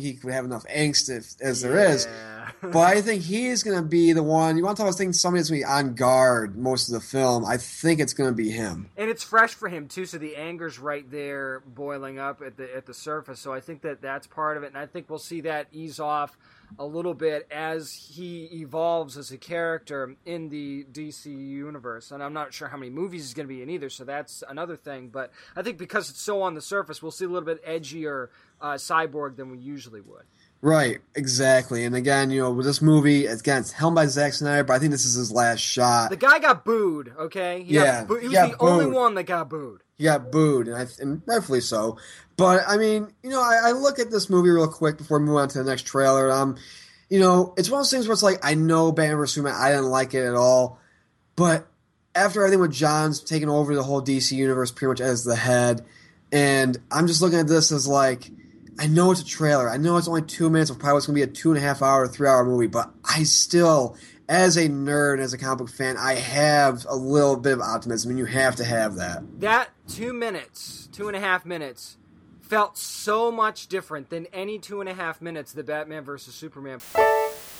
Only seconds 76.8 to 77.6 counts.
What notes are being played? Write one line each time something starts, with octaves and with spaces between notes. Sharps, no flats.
A4 D5 E5